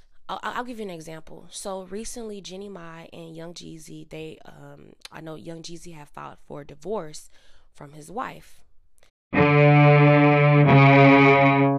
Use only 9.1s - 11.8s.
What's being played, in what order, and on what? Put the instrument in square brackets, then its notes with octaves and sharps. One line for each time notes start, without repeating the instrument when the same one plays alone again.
[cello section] D3
C#3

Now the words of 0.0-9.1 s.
I'll, I'll, give you an example. So recently, Jeannie Mai and Young Jeezy, they, um, I know Young Jeezy have filed for divorce from his wife.